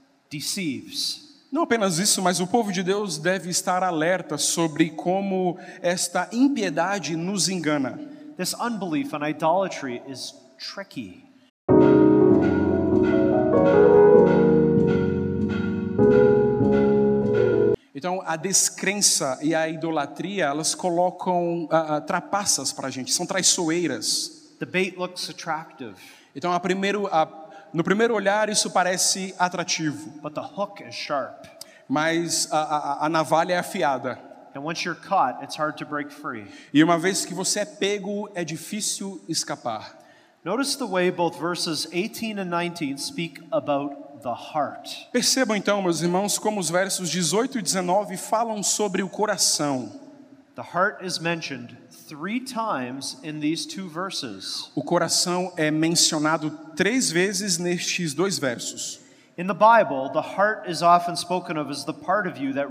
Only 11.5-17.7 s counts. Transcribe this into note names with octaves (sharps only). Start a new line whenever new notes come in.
E2 C#3 G#3 D#4 F#4
F#4
F#2 C#3 G#3 E4
E4
D#4
F#4
E4
E4
C#2 B2 A#3 D#4 F#4
C#5 E5
D#5 F#5
E2 D#3 F#3 A#3 A#4 C#5
G#4 B4
A#4
G#4 B4
D#2 D#3 F#3 A#3 F#4 A#4
F#2 C#3 G#3
G#2 F#3 A#3
C#2 B2 A#3 G#4 B4
C#2 C#3 G#3
A#2 G#3 G#4 B4
F#4 A#4
E4 G#4